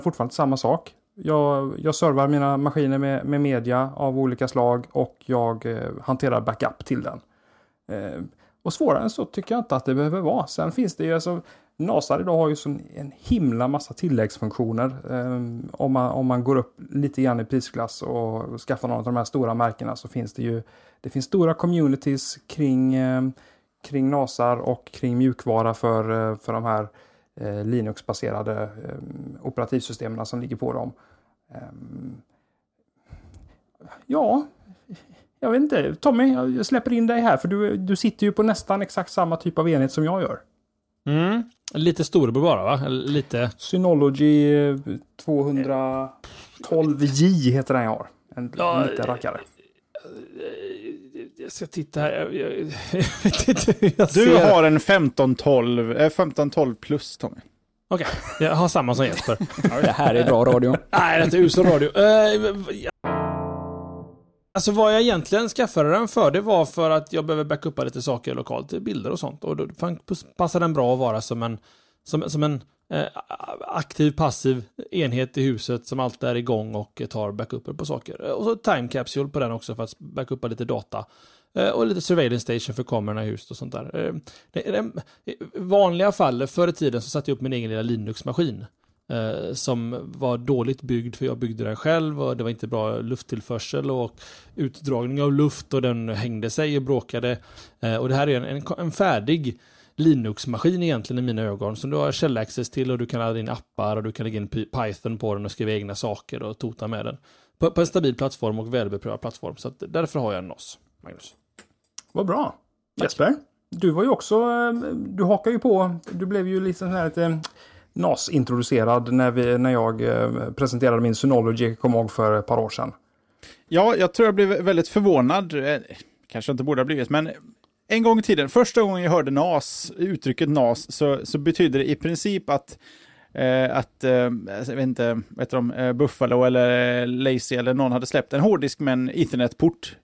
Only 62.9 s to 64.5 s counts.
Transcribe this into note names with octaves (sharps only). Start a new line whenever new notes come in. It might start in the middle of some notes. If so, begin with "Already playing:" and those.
F2 D3 E4 A#4 D#5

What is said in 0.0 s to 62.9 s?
fortfarande till samma sak. Jag, jag servar mina maskiner med, med media av olika slag och jag eh, hanterar backup till den. Eh, och svårare än så tycker jag inte att det behöver vara. Sen finns det ju alltså... NASar idag har ju så en himla massa tilläggsfunktioner. Um, om, man, om man går upp lite grann i prisklass och skaffar någon av de här stora märkena så finns det ju... Det finns stora communities kring, um, kring NASar och kring mjukvara för, uh, för de här uh, Linux-baserade um, operativsystemen som ligger på dem. Ja, jag vet inte. Tommy, jag släpper in dig här för du, du sitter ju på nästan exakt samma typ av enhet som jag gör. Mm. Lite storebror bara va? Lite. Synology eh, 212J heter den jag har. En Ja, liten rackare. Jag ska titta här. Jag, jag, jag Du har en 1512, eh, 1512 plus Tommy. Okej, jag har samma som Jesper. Det här är bra radio. Nej, det är inte usel radio. Eh,